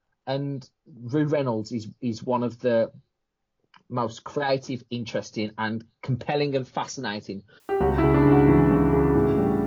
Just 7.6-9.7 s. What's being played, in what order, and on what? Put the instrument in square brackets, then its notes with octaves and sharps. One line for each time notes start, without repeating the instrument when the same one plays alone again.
[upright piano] G4
[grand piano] C#2 [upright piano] F#4
[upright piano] E4
[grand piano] C#3
[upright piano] D4
[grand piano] C#2
[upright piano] F#4
[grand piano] E3
C#2
C#3
A2
G3